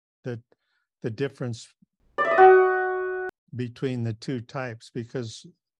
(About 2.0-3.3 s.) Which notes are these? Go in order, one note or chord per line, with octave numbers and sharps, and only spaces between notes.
D5
E5
D#5
F#4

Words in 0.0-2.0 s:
that the difference